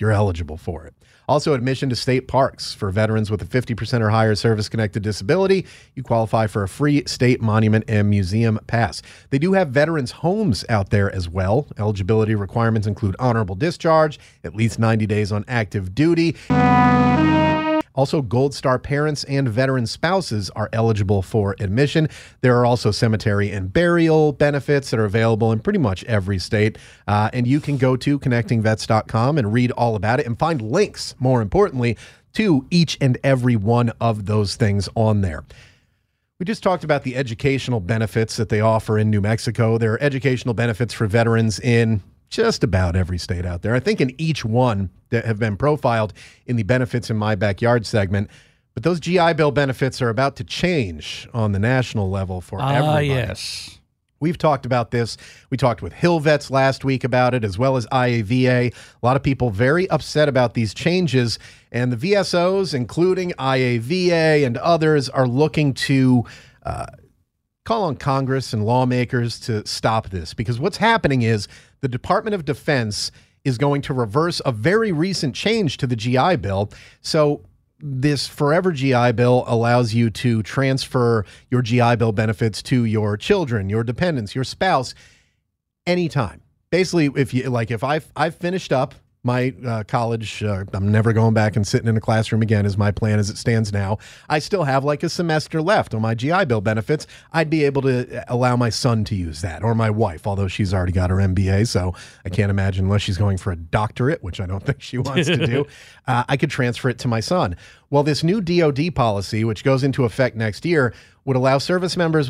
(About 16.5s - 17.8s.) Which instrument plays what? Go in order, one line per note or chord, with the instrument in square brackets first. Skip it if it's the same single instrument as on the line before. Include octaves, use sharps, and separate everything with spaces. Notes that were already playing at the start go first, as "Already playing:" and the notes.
Already playing: [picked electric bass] F2 D3 G3 C4 [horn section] B3
[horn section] D#4